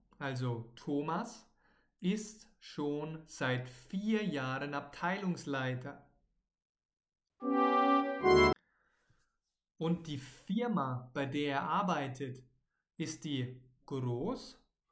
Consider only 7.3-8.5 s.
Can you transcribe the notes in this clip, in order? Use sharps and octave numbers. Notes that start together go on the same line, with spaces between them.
B3 C#4 G4
D#2 D3 G#3 E4 F#4 C6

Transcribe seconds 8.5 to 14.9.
Und die Firma, bei der er arbeitet, ist die groß